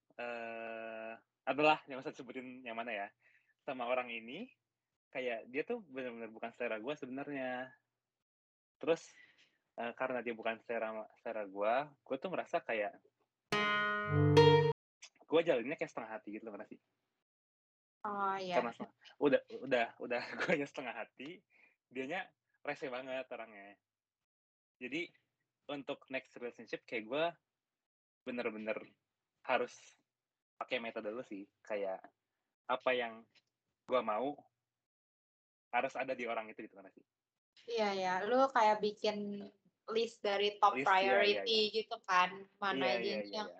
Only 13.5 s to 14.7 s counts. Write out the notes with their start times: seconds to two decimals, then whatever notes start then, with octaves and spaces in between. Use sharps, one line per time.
13.52 G#3
14.07 G2 D3
14.37 A#4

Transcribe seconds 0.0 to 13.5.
uh, adalah yang saya sebutin yang mana ya sama orang ini kayak dia tuh benar-benar bukan selera gue sebenarnya. Terus uh, karena dia bukan selera selera gue gue tuh merasa kayak